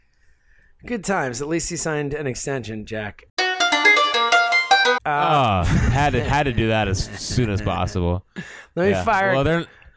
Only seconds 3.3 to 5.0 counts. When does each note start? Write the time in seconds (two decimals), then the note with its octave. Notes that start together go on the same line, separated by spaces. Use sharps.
3.38 F#4
3.60 F5
3.72 D4
3.85 G#4
3.96 D5
4.14 A#3
4.32 F5
4.52 C6
4.71 G5
4.85 B3